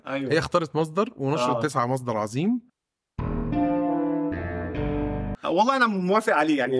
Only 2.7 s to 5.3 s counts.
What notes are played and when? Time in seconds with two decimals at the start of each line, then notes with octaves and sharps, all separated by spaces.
3.18 D#1 G#1
3.52 F3 D4
3.87 E3
4.31 B1 F2
4.74 G1 B2 D3